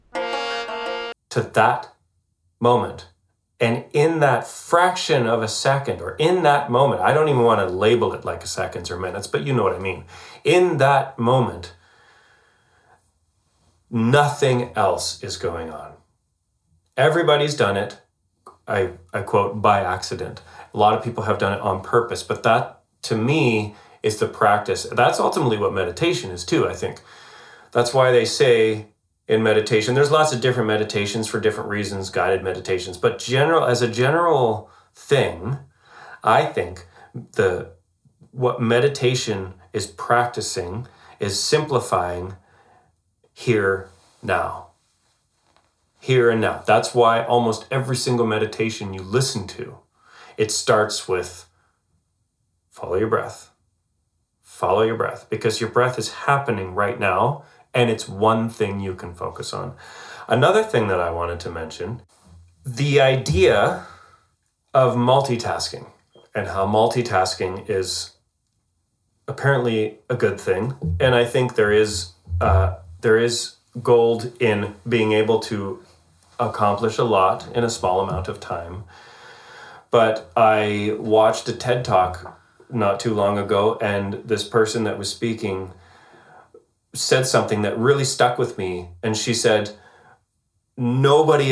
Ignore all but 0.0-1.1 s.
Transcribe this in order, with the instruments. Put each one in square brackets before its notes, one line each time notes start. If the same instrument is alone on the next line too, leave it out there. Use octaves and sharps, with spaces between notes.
[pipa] F3 [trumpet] A#3
[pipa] C#4
C#3
[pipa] A3 [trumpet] A#3
[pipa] F3